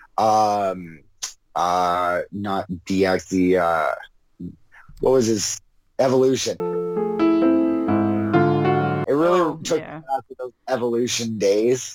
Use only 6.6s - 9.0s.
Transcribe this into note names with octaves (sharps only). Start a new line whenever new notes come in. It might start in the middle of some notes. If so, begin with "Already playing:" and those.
Already playing: F3 A4
A4
A3 G#4
E4
C4 E4
G#2 E4
D3 F4
F#4
F#3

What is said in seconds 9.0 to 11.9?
It really Oh, took yeah. me back to those evolution days.